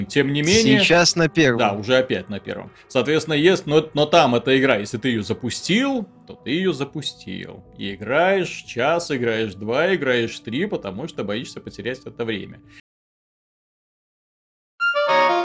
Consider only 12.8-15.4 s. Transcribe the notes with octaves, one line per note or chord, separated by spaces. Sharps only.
F6
D5
C#5 D#5 A#5
F4